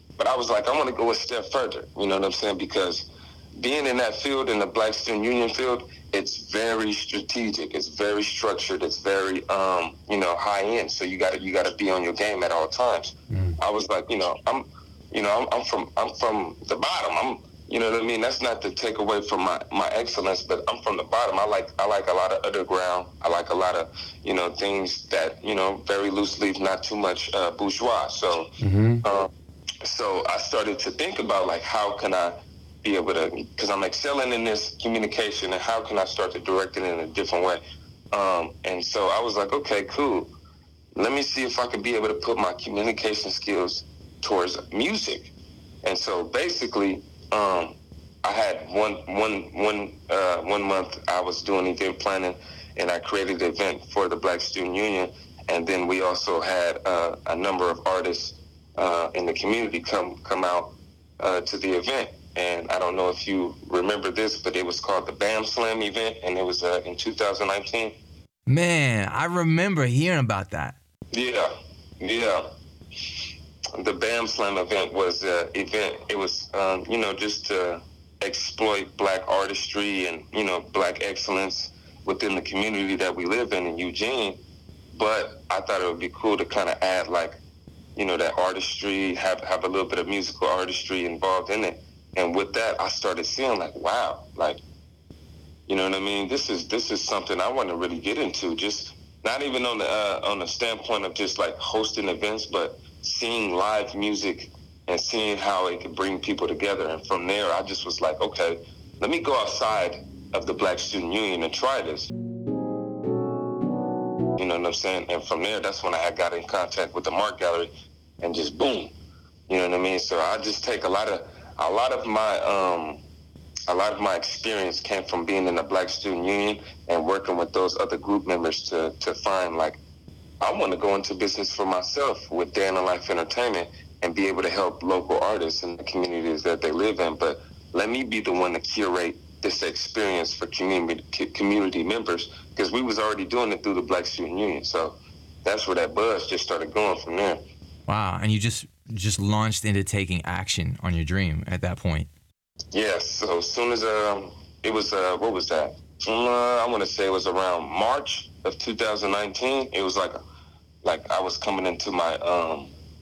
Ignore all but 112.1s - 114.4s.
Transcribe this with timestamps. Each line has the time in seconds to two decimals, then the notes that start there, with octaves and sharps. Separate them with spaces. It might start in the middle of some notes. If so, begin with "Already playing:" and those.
Already playing: A#2 F#3 A#3
112.47 D#3 G3 C4 D#4 G#4
113.04 B2 G#3 C#4 F#4 A4
113.61 D#3 F#3 B3 D4
114.18 B2 F#3 B3 E4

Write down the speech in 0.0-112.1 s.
But I was like, I want to go a step further. You know what I'm saying? Because being in that field, in the Black Student Union field, it's very strategic. It's very structured. It's very, um, you know, high end. So you got to you got to be on your game at all times. Mm. I was like, you know, I'm, you know, I'm, I'm, from I'm from the bottom. I'm, you know what I mean. That's not to take away from my my excellence, but I'm from the bottom. I like I like a lot of underground. I like a lot of you know things that you know very loose leaf, not too much uh, bourgeois. So, mm-hmm. uh, so I started to think about like how can I be able to because I'm excelling in this communication and how can I start to direct it in a different way. Um, and so I was like, okay, cool. Let me see if I could be able to put my communication skills towards music. And so basically, um, I had one one one uh, one month I was doing event planning, and I created an event for the Black Student Union. And then we also had uh, a number of artists uh, in the community come come out uh, to the event. And I don't know if you remember this, but it was called the Bam Slam event, and it was uh, in 2019. Man, I remember hearing about that. Yeah, yeah. The Bam Slam event was an event. It was, um, you know, just to exploit black artistry and you know black excellence within the community that we live in in Eugene. But I thought it would be cool to kind of add like you know, that artistry, have have a little bit of musical artistry involved in it. And with that, I started seeing like, wow, like, you know what I mean? This is this is something I want to really get into. Just not even on the uh, on the standpoint of just like hosting events, but seeing live music and seeing how it could bring people together. And from there, I just was like, okay, let me go outside of the Black Student Union and try this.